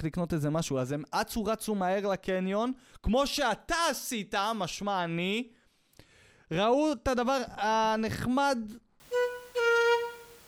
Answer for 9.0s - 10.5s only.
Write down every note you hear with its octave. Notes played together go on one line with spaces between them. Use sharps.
B4
B4
A#4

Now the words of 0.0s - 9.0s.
לקנות איזה משהו. אז הם אצו רצו מהר לקניון, כמו שאתה עשית, משמע אני, ראו את הדבר הנחמד